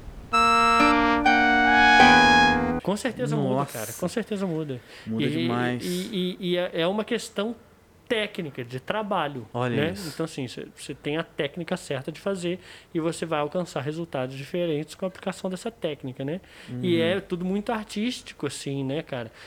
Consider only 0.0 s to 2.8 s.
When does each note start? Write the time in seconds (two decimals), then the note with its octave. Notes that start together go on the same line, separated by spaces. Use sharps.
0.33 A#3 E6
0.80 D4 D6
1.26 A#3 F#5 G5
1.67 G#5
2.00 E2 B4 G5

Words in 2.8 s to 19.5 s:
Com certeza muda, Nossa. cara. Com certeza muda. Muda E- demais. E, e- e é é uma questão técnica, de trabalho. Olha né? isso. Então, assim, você tem a técnica certa de fazer e você vai alcançar resultados diferentes com a aplicação dessa técnica, né? E Uhum. é tudo muito artístico, assim, né, cara?